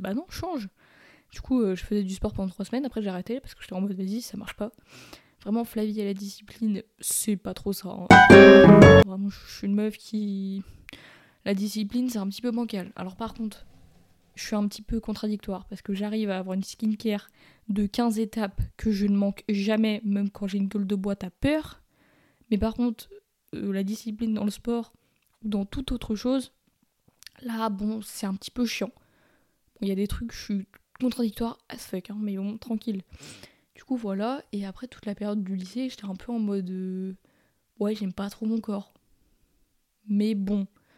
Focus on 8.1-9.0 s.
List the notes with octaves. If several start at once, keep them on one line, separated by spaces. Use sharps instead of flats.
F#5 G5 B5 G6
G3 G#3 C4 G4 C#5
E3 G3 G#3
F#1 A4 C#5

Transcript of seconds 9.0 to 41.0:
Vraiment, je suis une meuf qui. La discipline, c'est un petit peu bancal. Alors, par contre, je suis un petit peu contradictoire parce que j'arrive à avoir une skincare de 15 étapes que je ne manque jamais, même quand j'ai une gueule de boîte à peur. Mais par contre, euh, la discipline dans le sport ou dans toute autre chose, là, bon, c'est un petit peu chiant. Il y a des trucs, je suis contradictoire as fuck, hein, mais bon, tranquille. Du coup, voilà. Et après toute la période du lycée, j'étais un peu en mode. Euh, ouais, j'aime pas trop mon corps. Mais bon,